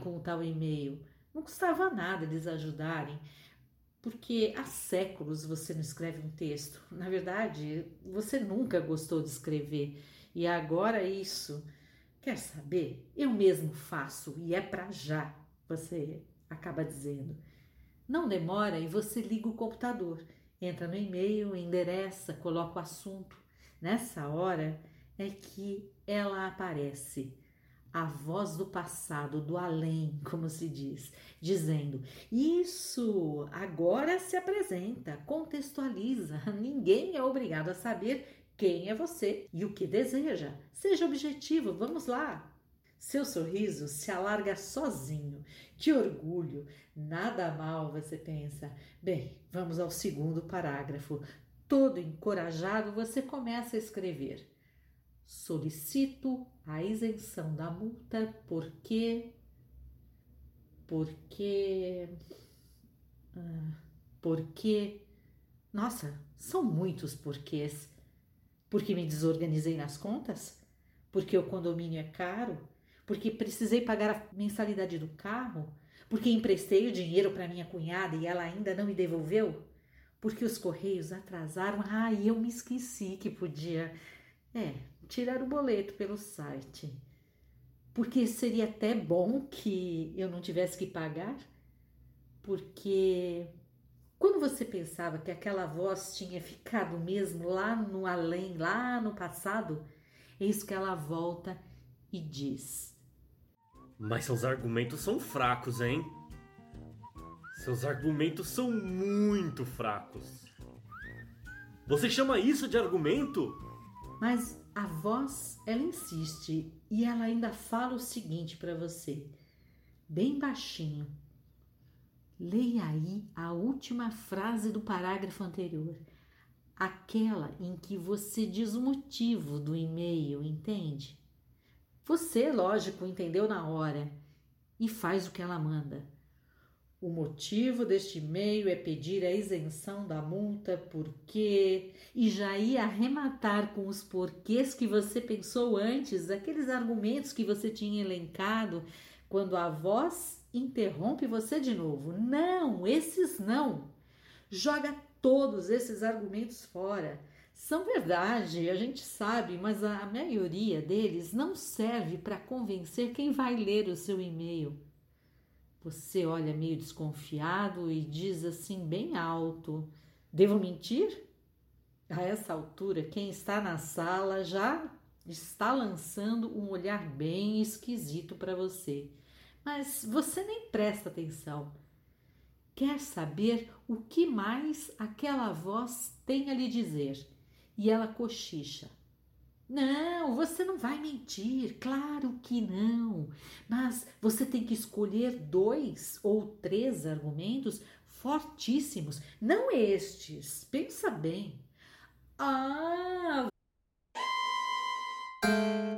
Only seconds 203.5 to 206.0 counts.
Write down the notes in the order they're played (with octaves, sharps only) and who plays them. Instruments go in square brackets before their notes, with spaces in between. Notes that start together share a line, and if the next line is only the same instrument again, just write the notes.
[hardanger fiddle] B5 C6
[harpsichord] G#3 F5 G5 [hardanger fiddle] A3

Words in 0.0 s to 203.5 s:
com o tal e-mail? Não custava nada eles ajudarem, porque há séculos você não escreve um texto. Na verdade, você nunca gostou de escrever e agora isso Quer saber? Eu mesmo faço e é para já, você acaba dizendo. Não demora e você liga o computador, entra no e-mail, endereça, coloca o assunto. Nessa hora é que ela aparece, a voz do passado, do além, como se diz, dizendo: Isso agora se apresenta, contextualiza. Ninguém é obrigado a saber quem é você e o que deseja. Seja objetivo, vamos lá. Seu sorriso se alarga sozinho. Que orgulho! Nada mal, você pensa. Bem, vamos ao segundo parágrafo. Todo encorajado, você começa a escrever. Solicito a isenção da multa porque. Porque. Ah, porque. Nossa, são muitos porquês. Porque me desorganizei nas contas? Porque o condomínio é caro? Porque precisei pagar a mensalidade do carro? Porque emprestei o dinheiro para minha cunhada e ela ainda não me devolveu? Porque os correios atrasaram? Ah, e eu me esqueci que podia. É, tirar o boleto pelo site. Porque seria até bom que eu não tivesse que pagar? Porque quando você pensava que aquela voz tinha ficado mesmo lá no além, lá no passado, eis que ela volta e diz: Mas seus argumentos são fracos, hein? Seus argumentos são muito fracos. Você chama isso de argumento? Mas a voz, ela insiste e ela ainda fala o seguinte para você, bem baixinho. Leia aí a última frase do parágrafo anterior, aquela em que você diz o motivo do e-mail, entende? Você, lógico, entendeu na hora e faz o que ela manda. O motivo deste e-mail é pedir a isenção da multa porque. E já ia arrematar com os porquês que você pensou antes, aqueles argumentos que você tinha elencado, quando a voz interrompe você de novo. Não, esses não. Joga todos esses argumentos fora. São verdade, a gente sabe, mas a maioria deles não serve para convencer quem vai ler o seu e-mail. Você olha meio desconfiado e diz assim, bem alto: Devo mentir? A essa altura, quem está na sala já está lançando um olhar bem esquisito para você mas você nem presta atenção. Quer saber o que mais aquela voz tem a lhe dizer e ela cochicha. Não, você não vai mentir, claro que não. Mas você tem que escolher dois ou três argumentos fortíssimos, não estes. Pensa bem. Ah,